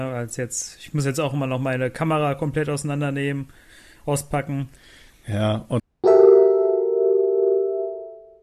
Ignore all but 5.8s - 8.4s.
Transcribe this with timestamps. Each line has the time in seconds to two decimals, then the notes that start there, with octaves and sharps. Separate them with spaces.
6.04 F#4 G4 A4 A#4 E5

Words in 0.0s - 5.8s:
Als jetzt, ich muss jetzt auch immer noch meine Kamera komplett auseinandernehmen, auspacken. Ja, und.